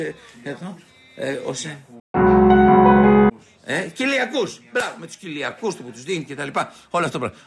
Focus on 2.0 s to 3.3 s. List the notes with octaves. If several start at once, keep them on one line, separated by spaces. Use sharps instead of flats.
C#2 B2 F#3 F#4
F#5
C#2 B2 F#3
B4
G#4